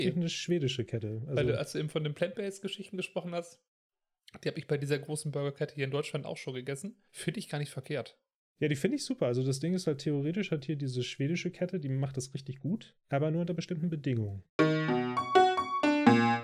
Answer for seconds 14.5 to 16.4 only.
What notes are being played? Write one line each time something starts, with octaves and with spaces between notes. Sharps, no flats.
D#3
B2
C#6
F#4
C#6
D4
A#2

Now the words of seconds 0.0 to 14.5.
wirklich eine schwedische Kette. Also, Weil du, als du eben von den Plant-Based-Geschichten gesprochen hast, die habe ich bei dieser großen Burgerkette hier in Deutschland auch schon gegessen. Finde ich gar nicht verkehrt. Ja, die finde ich super. Also das Ding ist halt theoretisch hat hier diese schwedische Kette, die macht das richtig gut, aber nur unter bestimmten Bedingungen.